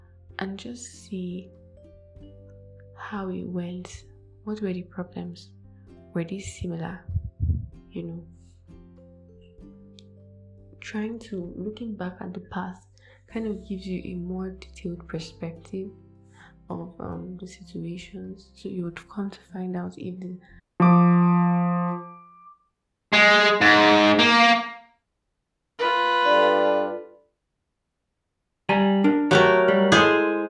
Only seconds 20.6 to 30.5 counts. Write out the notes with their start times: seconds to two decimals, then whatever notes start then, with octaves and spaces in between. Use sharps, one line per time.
20.80 F3 D6
23.13 G#3
23.61 G#2
24.19 A#3
25.79 F4 B4
26.26 G2 A4 D5
28.69 G3 G#5 A#5
29.04 D4 A#4
29.31 F#3 A3 F#4 G4 A#4 C#5
29.68 G3
29.92 G#3 E4 G#4 A4 C5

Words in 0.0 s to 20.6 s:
and just see how it went. What were the problems? Were they similar? You know, trying to looking back at the past kind of gives you a more detailed perspective of um, the situations, so you would come to find out if the